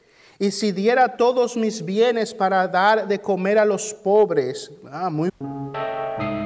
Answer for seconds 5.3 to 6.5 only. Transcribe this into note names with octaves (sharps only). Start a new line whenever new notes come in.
C#3 G#4
A4 C#5 D#5 E5 G5 A5
C2 G#2 D#4 E5 D#6 C7